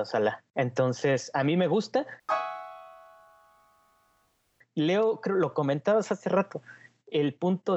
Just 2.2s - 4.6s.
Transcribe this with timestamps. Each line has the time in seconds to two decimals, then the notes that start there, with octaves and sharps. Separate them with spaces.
2.29 E5 F#5 G#5 C#6 D#6